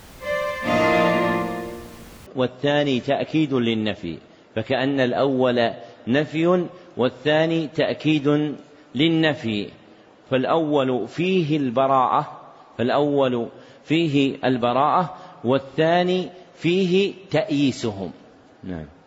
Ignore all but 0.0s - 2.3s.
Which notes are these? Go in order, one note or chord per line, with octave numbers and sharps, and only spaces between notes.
C5 D5
A2 F3 A#3 D4 F4 D#5 F5